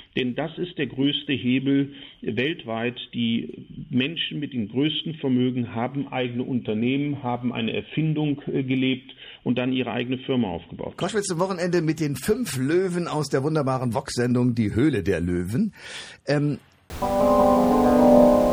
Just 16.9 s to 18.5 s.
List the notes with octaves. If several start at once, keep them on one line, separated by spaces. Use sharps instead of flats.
G3 B3
G#3 C4
G3 B3
F3 G#3
D3
B2
D#3 G3
F3 G#3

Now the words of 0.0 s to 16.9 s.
Denn das ist der größte Hebel weltweit. Die Menschen mit dem größten Vermögen haben eigene Unternehmen, haben eine Erfindung äh, gelebt und dann ihre eigene Firma aufgebaut. Koschwitz zum Wochenende mit den fünf Löwen aus der wunderbaren Vox-Sendung Die Höhle der Löwen. Ähm,